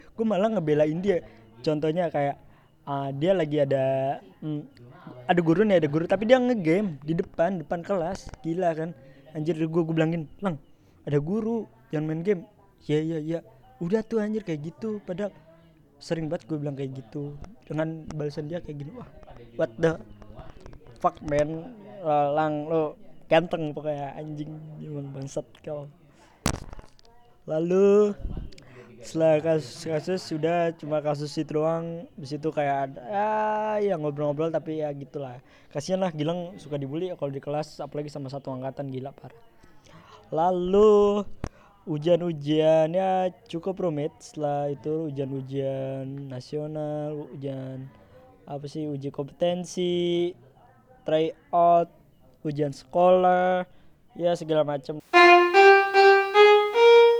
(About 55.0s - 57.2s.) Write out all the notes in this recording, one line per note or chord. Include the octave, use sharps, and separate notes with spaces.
F4
G4
G4
G#4
A#4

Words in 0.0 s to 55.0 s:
Gue malah ngebelain dia. Contohnya kayak uh, dia lagi ada mm, ada guru nih ada guru tapi dia ngegame di depan depan kelas. Gila kan? Anjir gue gue bilangin lang ada guru yang main game. Ya ya ya udah tuh anjir kayak gitu. Padahal sering banget gue bilang kayak gitu. Dengan balasan dia kayak gini wah what the fuck man? Lang lo ganteng pokoknya anjing. Emang bangsat kau. Lalu setelah kasus-kasus sudah cuma kasus itu doang. Di situ kayak ada ya, ya ngobrol-ngobrol tapi ya gitulah. Kasihan lah Gilang suka dibully kalau di kelas apalagi sama satu angkatan gila parah. Lalu ujian-ujiannya cukup rumit setelah itu. Ujian-ujian nasional ujian apa sih uji kompetensi tryout ujian sekolah ya segala macam